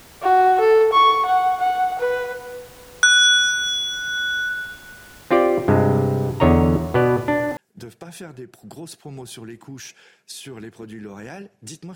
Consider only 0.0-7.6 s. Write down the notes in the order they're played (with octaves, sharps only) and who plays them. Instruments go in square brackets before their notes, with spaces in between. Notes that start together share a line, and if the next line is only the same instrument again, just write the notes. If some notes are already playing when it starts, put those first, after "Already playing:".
[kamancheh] F#4
A4
C#6
F#5
F#5
B4
[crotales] F#6
[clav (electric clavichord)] C4 F4 G4 D5
G2 C3 G#3
E2 D3 C#5 D#5 A#5
B2 B3 D5
D4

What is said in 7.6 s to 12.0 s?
de ne pas faire des grosses promos sur les couches, sur les produits L'Oréal, dites-moi